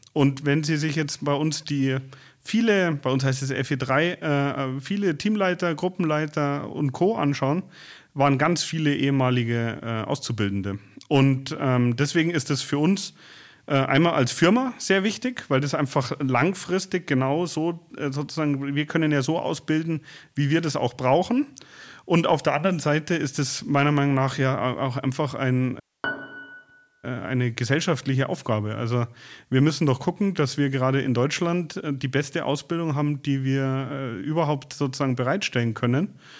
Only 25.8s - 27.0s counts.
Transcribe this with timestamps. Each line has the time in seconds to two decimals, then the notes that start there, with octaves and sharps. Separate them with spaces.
26.04 F#6